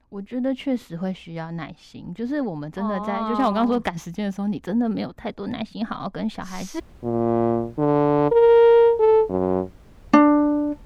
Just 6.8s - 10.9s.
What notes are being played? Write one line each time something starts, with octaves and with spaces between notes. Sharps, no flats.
A#2
D3
A#4
A4
F#2
D4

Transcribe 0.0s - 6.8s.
我觉得确实会需要耐心，就是我们真的在，就像我刚刚说赶时间的时候，你真的没有太多耐心，好好跟小孩子。